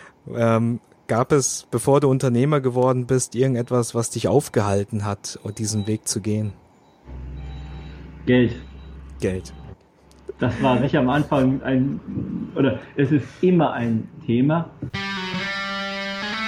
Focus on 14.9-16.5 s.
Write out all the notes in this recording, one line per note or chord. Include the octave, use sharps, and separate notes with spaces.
G3
F#3
F#3
G3
G#3
A3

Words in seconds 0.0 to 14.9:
Ähm, gab es, bevor du Unternehmer geworden bist, irgendetwas, was dich aufgehalten hat, diesen Weg zu gehen? Geld. Geld. Das war sicher am Anfang ein, oder es ist immer ein Thema,